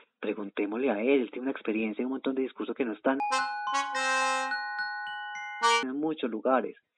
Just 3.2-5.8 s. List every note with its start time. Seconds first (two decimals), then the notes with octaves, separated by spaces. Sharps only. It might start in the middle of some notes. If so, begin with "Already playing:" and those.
Already playing: G#5
3.31 C4 C5
3.39 F#6
3.67 C6
3.74 C#4 C#5
3.94 C4 C5 A#6
4.22 G#5
4.51 F#6
4.79 F#6
5.07 F#7
5.35 C7
5.63 A#3 A#4 F#6